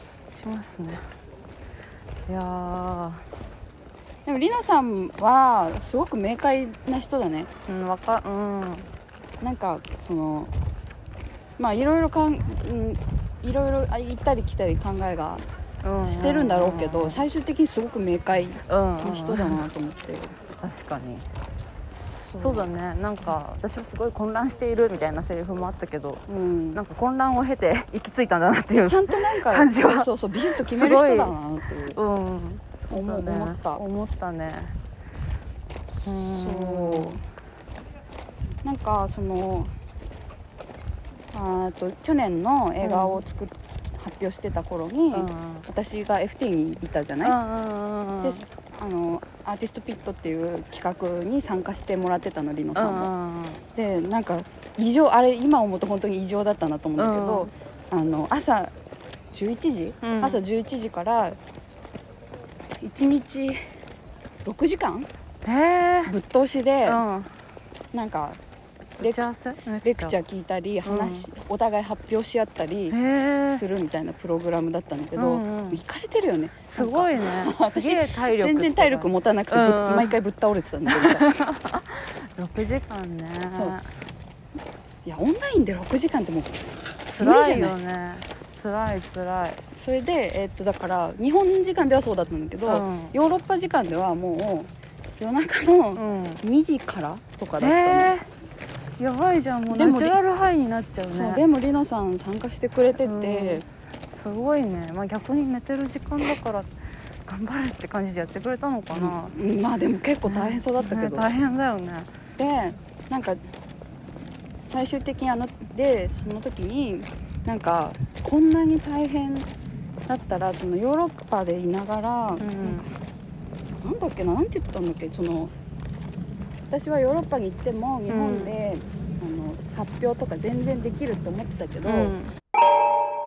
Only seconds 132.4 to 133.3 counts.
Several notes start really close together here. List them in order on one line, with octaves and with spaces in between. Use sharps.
G#5 A#5 D5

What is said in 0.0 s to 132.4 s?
しますね、いやー。でもりなさんはすごく明快な人だね。うんわかうん。なんかそのまあいろいろかん、うん、いろいろあ行ったり来たり考えがうんしてるんだろうけど最終的にすごく明快うんな人だなと思って。確かに。そう。だね。なんか私はすごい混乱しているみたいなセリフもあったけどうん。なんか混乱を経て 行き着いたんだなっていうちゃんとなんか感じは。そうそうそうビシッと決める人だなっていう。うん。ね。思った。思ったね。うんそう。なんかそのあーと去年の映画を作っ、発表してた頃に、うん私が FT にいたじゃない、うんで あのアーティストピットっていう企画に参加してもらってたのリノさんも、でなんか異常あれ今思うと本当に異常だったなと思うんだけど、あの朝 11時、うん。朝11時から 1日 6時間？ぶっ通しで、うん。なんかレクチャー聞いたり話、お互い発表し合ったりするみたいなプログラムだったんだけど、うんうん。行かれてるよね。すごいね。私全然体力持たなくて、ぶうん。うん毎回ぶっ倒れてたんだけどさ。6時間ね。そう。いやオンラインで6時間ってもう 辛いよね。辛い辛い。それで、えっとだから日本時間ではそうだったんだけど、うん。ヨーロッパ時間ではもう夜中のうん。2時からとかだったの、えー、やばいじゃんもうナチュラルハイになっちゃうね。そうでもりのさん参加してくれてて、すごいね、まあ、逆に寝てる時間だから頑張れって感じでやってくれたのかな、うんまあでも結構大変そうだったけど、ね大変だよね。でなんか最終的にあのでその時になんかこんなに大変だったらそのヨーロッパでいながら、ん。なんかなんだっけななんて言ってたんだっけその私はヨーロッパに行っても日本で、あの発表とか全然できるって思ってたけど、うん。